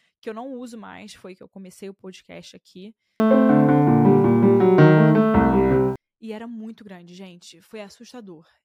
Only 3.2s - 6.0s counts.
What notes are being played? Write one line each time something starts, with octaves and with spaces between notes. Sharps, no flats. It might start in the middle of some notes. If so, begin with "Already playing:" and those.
Already playing: A3
C4
D3
D3
A#2
G3
A#2
G3
F#3
D#3
A3
A3
C2
G3
C3